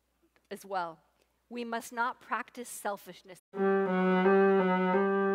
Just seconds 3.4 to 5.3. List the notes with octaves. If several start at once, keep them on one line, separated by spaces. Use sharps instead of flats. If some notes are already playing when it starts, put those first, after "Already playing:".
G3
F#3
G3
F#3
G3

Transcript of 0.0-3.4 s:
as well. We must not practice selfishness.